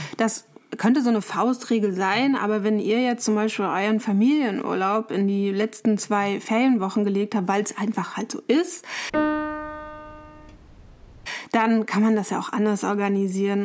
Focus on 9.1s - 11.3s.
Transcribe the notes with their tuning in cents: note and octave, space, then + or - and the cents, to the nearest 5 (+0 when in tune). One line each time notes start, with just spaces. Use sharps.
D#4 -40